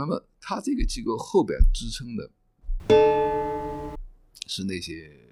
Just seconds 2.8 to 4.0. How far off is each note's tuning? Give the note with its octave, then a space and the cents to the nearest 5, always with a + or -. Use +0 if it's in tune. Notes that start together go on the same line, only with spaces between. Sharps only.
D3 +0 D#4 -40 A4 -25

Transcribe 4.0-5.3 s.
是那些